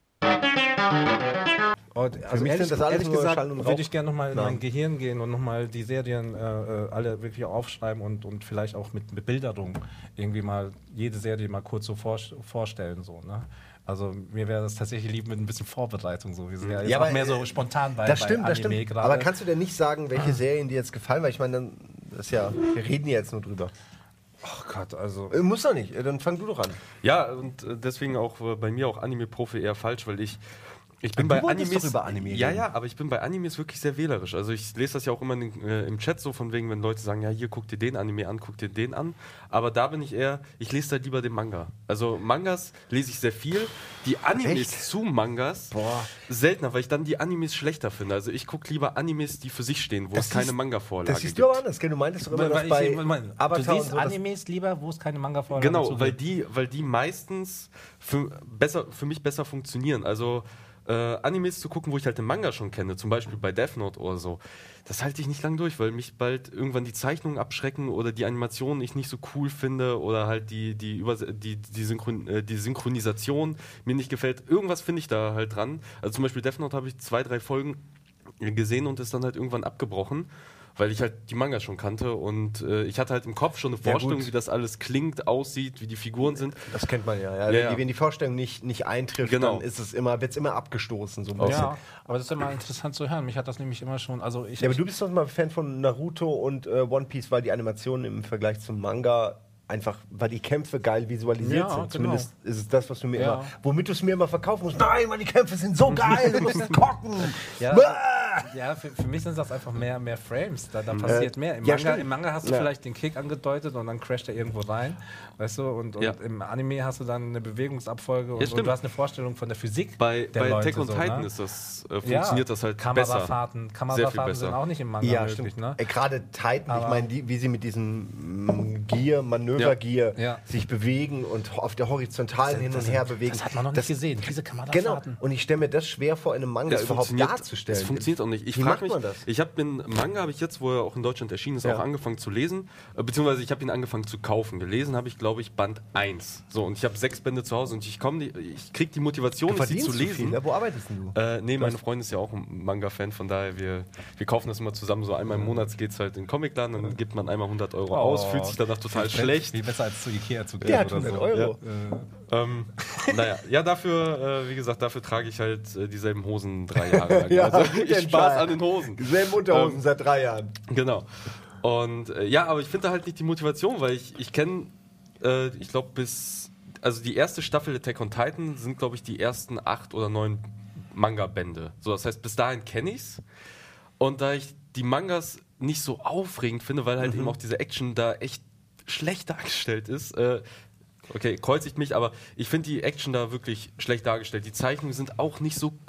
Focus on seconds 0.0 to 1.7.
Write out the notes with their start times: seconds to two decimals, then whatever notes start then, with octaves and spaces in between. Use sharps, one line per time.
0.22 G2
0.42 C#4
0.56 C4
0.77 G3
0.90 D3
1.06 G#2
1.20 B2
1.34 F#3
1.46 E4
1.58 G#3